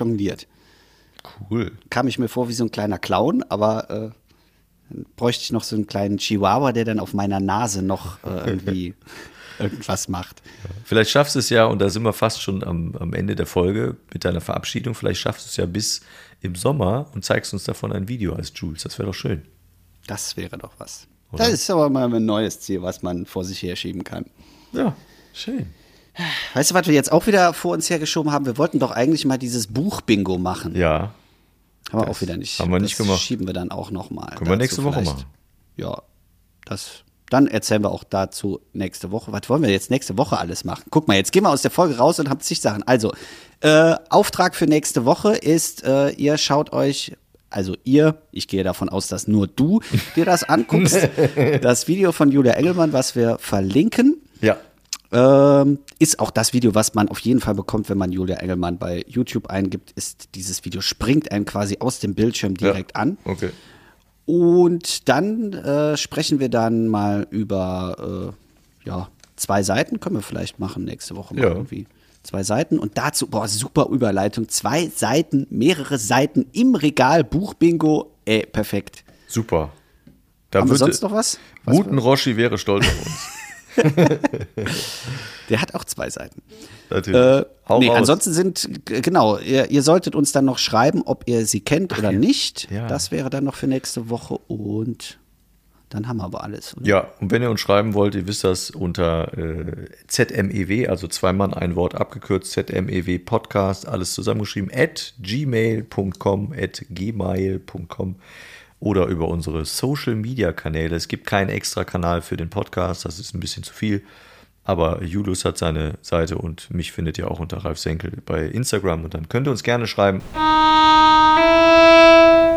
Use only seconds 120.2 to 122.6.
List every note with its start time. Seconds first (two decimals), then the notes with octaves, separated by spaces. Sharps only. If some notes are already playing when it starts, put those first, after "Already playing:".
120.37 D#4
121.37 E4